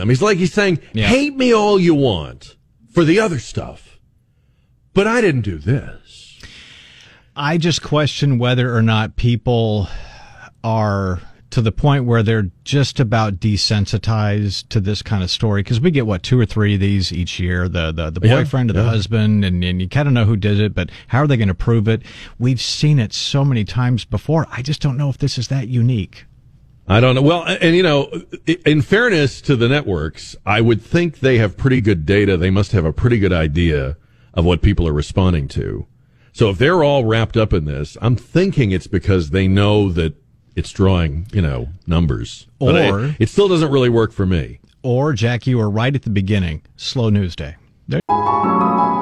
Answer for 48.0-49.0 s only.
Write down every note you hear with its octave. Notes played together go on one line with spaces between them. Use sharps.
G#2 G#5 B5
A5 C#6
F#3 A3 C#4 C#6 E6
B5 D#6
G#5 B5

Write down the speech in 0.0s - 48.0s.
them. He's like he's saying, Yeah. "Hate me all you want for the other stuff, but I didn't do this." I just question whether or not people are to the point where they're just about desensitized to this kind of story because we get what two or three of these each year the the, the Yeah, boyfriend or the yeah. husband and, and you kind of know who did it but how are they going to prove it we've seen it so many times before i just don't know if this is that unique I don't know. Well, and you know, in fairness to the networks, I would think they have pretty good data. They must have a pretty good idea of what people are responding to. So if they're all wrapped up in this, I'm thinking it's because they know that it's drawing, you know, numbers. Or- it, it still doesn't really work for me. or jack you were right at the beginning slow news day there